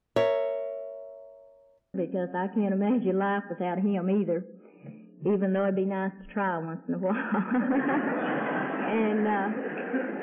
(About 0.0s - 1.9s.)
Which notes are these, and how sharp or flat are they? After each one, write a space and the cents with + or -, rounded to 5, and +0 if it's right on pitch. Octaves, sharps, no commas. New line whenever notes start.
A#4 -10 C#5 +0 E5 +0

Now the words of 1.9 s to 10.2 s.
because I can't imagine life without him either. Even though it'd be nice to try once in a while. and uh,